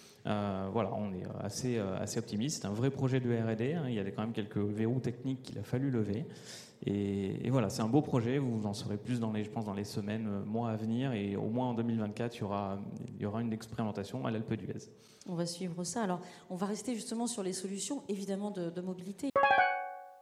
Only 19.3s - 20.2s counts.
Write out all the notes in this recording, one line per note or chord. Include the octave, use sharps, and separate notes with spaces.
C#5
G#5
G5
F#5